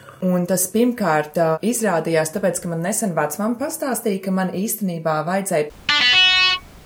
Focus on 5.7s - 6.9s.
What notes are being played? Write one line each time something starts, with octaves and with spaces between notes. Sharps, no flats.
D4
B3
F#4